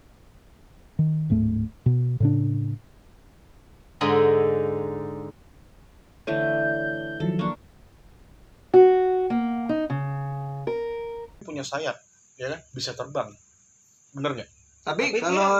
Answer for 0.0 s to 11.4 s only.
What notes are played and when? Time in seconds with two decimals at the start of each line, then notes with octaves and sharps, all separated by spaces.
0.99 D#3
1.30 D1 G#2 A3
1.86 B2
2.20 A2 C#3 D4
4.01 G#2 D3 D#4 D#5 E5 G#5
6.27 D3 E3 A3 C#5 G6
7.20 D#3 F3 F#3 A4
7.39 A#3 D4 C#6
8.74 F#4
9.30 A#3
9.69 D#4
9.90 C#3
10.67 A#4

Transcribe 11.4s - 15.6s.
punya sayap ya kan? Bisa terbang. Bener nggak? Tapi Tapi kalau